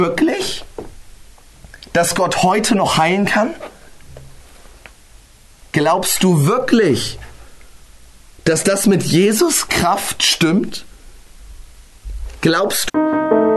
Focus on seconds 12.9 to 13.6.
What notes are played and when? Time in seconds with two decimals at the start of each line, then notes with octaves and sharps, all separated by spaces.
12.94 D#4
13.13 D#4
13.31 A3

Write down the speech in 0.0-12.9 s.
wirklich, dass Gott heute noch heilen kann? Glaubst du wirklich, dass das mit Jesus Kraft stimmt? Glaubst